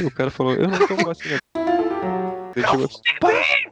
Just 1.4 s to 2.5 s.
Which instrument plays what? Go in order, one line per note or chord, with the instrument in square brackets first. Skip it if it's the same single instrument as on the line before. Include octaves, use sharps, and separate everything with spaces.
[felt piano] E4
F4
A4
G4
F#3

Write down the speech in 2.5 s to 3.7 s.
Daí chegou assim, pá!